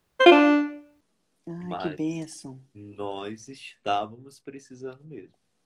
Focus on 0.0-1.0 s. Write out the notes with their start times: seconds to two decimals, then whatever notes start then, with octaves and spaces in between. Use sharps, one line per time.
0.20 C5
0.26 F4
0.32 D4